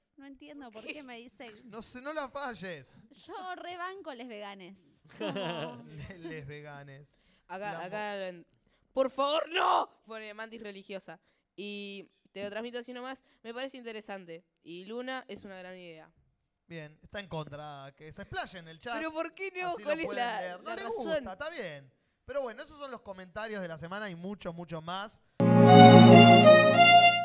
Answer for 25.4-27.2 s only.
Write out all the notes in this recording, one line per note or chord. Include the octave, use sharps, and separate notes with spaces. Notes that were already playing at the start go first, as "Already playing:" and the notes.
Already playing: A#2 F3 G#3 C#4
F#5
F5
D#5
F5